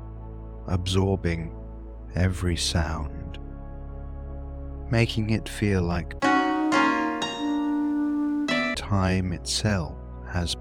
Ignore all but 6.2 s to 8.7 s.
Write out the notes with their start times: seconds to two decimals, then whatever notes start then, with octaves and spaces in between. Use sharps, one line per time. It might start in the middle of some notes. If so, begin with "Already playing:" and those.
6.22 C#4 D#4 F#4
6.72 A#3 C#4 F4
7.22 A#5
7.38 D4
8.48 B3 D5 E5